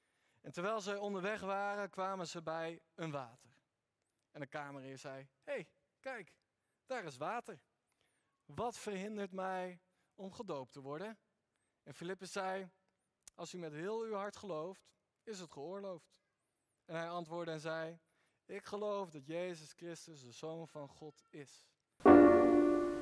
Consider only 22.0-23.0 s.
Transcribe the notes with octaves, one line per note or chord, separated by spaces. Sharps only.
D4 F4 F#4